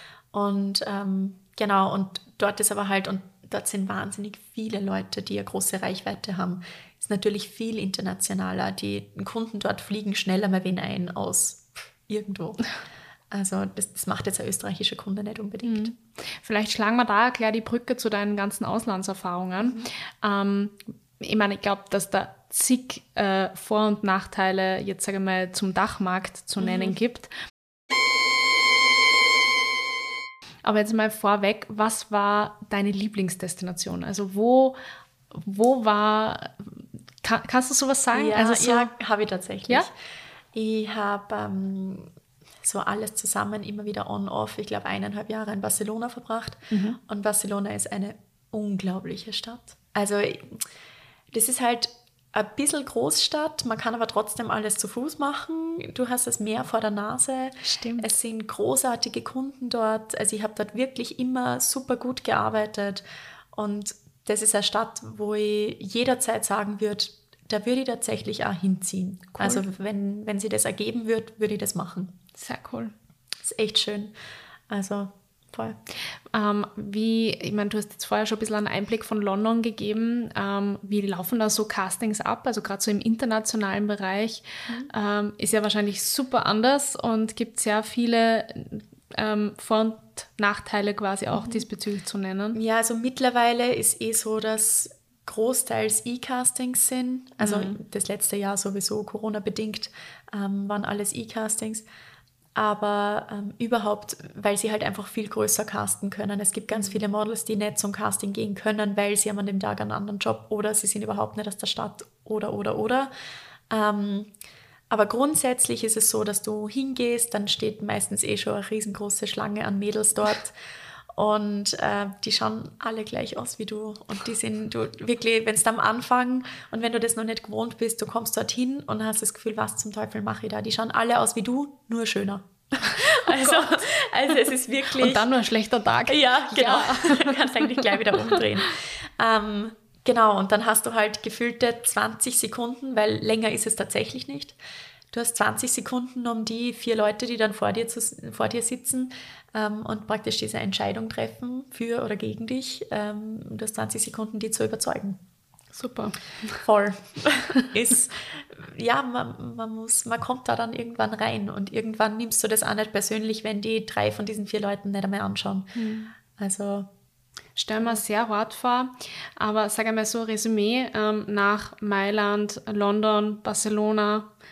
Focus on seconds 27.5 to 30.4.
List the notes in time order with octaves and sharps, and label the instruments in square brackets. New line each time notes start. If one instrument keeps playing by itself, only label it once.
[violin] C6 C#7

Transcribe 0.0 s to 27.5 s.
Und ähm, genau, und dort ist aber halt, und dort sind wahnsinnig viele Leute, die eine große Reichweite haben. Ist natürlich viel internationaler. Die Kunden dort fliegen schneller mal wen ein aus irgendwo. Also das, das, macht jetzt ein österreichischer Kunde nicht unbedingt. Mhm. Vielleicht schlagen wir da gleich die Brücke zu deinen ganzen Auslandserfahrungen. Mhm. Ähm, ich meine, ich glaube, dass da zig äh, Vor- und Nachteile jetzt sage ich mal zum Dachmarkt zu mhm. nennen gibt.